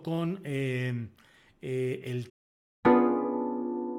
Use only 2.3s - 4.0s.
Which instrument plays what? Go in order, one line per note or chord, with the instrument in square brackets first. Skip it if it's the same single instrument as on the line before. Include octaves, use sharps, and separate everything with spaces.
[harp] B3 C#4 D4 F4 G#4 B4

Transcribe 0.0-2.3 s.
con el